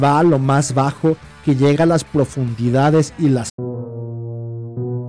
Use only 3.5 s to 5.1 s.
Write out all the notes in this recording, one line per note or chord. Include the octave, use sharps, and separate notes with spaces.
B2
A#2
B2